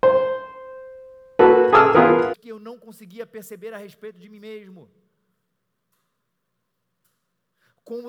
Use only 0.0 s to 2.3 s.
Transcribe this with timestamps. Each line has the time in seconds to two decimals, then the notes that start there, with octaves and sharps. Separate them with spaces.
0.03 C5
1.39 A#3 F#4 A4 B4
1.73 G#4 A4 D6 E6 F6
1.95 B3 E4 F4 G#4 A#4 B4